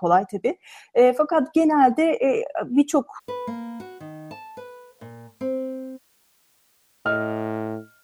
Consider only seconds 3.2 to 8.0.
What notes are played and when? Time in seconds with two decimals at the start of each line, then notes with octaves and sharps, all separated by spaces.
3.28 B4
3.47 A#3
3.80 F#4
4.00 D#3
4.31 A5
4.57 B4
5.01 A#2
5.41 C4
7.05 A2 D#5 F6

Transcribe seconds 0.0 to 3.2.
kolay tabii. E, fakat genelde e, birçok